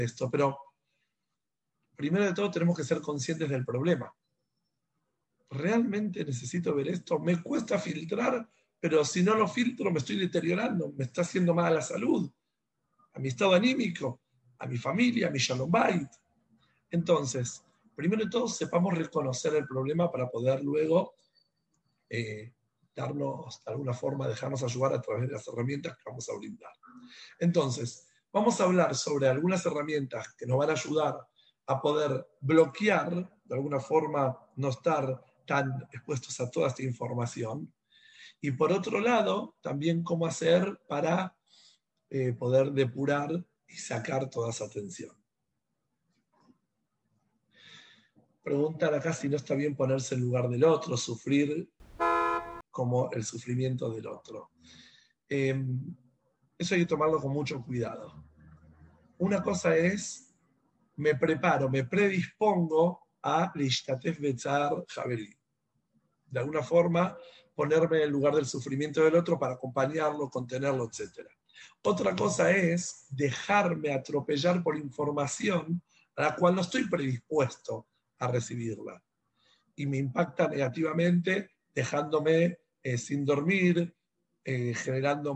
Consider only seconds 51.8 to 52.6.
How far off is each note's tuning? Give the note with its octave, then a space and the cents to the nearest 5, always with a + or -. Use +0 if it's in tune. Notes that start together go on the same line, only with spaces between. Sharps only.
F4 -35 G#4 +40 B4 +0